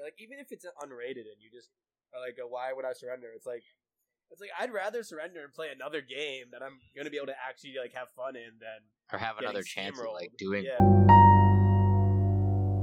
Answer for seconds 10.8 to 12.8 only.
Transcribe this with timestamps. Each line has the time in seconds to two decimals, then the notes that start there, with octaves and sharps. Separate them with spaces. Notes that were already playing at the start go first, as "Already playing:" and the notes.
Already playing: G1 G2 D3 F#3 G5
11.09 A#5